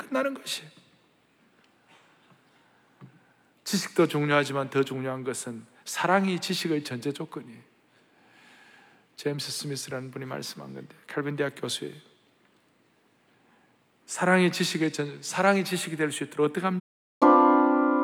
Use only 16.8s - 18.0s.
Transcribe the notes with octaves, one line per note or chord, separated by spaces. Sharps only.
C4 D4 F4 B4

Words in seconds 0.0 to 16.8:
끝나는 것이. 지식도 중요하지만 더 중요한 것은 사랑이 지식의 전제 조건이에요. 제임스 스미스라는 분이 말씀한 건데, 칼빈 대학 교수예요. 사랑이 지식의 전, 사랑이 지식이 될수 있도록 어떻게 하면